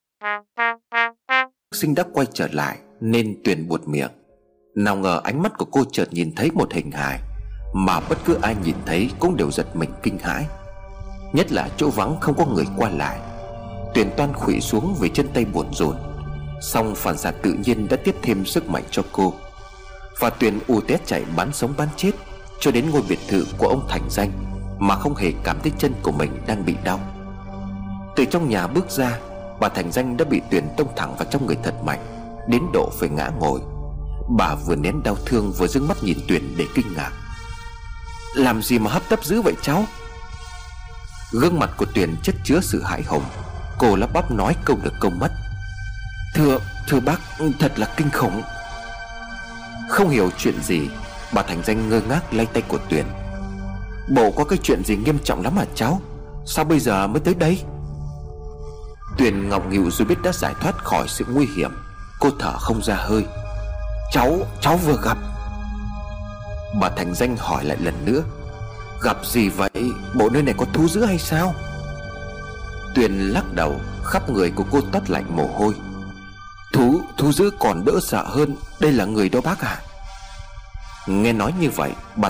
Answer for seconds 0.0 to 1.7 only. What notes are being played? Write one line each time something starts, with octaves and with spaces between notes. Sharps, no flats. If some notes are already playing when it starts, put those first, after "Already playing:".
G#3
A#3
A#3
C4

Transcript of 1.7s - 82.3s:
sinh đã quay trở lại, Nên Tuyền buột miệng. Nào ngờ ánh mắt của cô chợt nhìn thấy một hình hài. Mà bất cứ ai nhìn thấy cũng đều giật mình kinh hãi. Nhất là chỗ vắng không có người qua lại. Tuyền toan khủy xuống vì chân tay buồn rộn Xong phản xạ tự nhiên đã tiếp thêm sức mạnh cho cô. Và Tuyền u té chạy bán sống bán chết, Cho đến ngôi biệt thự của ông Thành Danh, Mà không hề cảm thấy chân của mình đang bị đau. Từ trong nhà bước ra, Bà Thành Danh đã bị Tuyền tông thẳng vào trong người thật mạnh, Đến độ phải ngã ngồi. Bà vừa nén đau thương vừa dưng mắt nhìn Tuyền để kinh ngạc. Làm gì mà hấp tấp dữ vậy cháu? Gương mặt của Tuyền chất chứa sự hại hùng. Cô lắp bắp nói câu được câu mất. Thưa, thưa bác Thật là kinh khủng. Không hiểu chuyện gì Bà Thành Danh ngơ ngác lay tay của Tuyền. Bộ có cái chuyện gì nghiêm trọng lắm hả cháu? Sao bây giờ mới tới đây? Tuyền ngọc nghịu rồi biết đã giải thoát khỏi sự nguy hiểm. Cô thở không ra hơi. Cháu, cháu vừa gặp Bà Thành Danh hỏi lại lần nữa Gặp gì vậy? Bộ nơi này có thú dữ hay sao? Tuyền lắc đầu Khắp người của cô toát lạnh mồ hôi. Thú, thú dữ còn đỡ sợ hơn Đây là người đó bác à? Nghe nói như vậy Bà